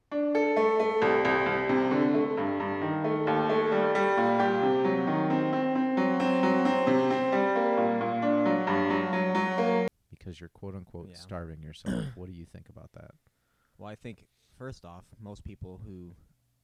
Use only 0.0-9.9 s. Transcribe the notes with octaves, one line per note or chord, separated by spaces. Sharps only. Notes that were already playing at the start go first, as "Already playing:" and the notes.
D4
A4
A3
A3
C2
C2
C2
C3
D3
A3
G2
G2
D#3
A3
D#2
A3
G3
G3
A#2
G4
C3
F#3
D#3
C4
C4
C4
F#3
C4
F#3
C4
C3
C4
G3
A#3
A#2
A#2
D4
F#3
G2
F#3
F#3
F#3
A#3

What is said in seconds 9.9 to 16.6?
because you're quote unquote Yeah. starving yourself. what do you think about that? Well, I think first off, most people who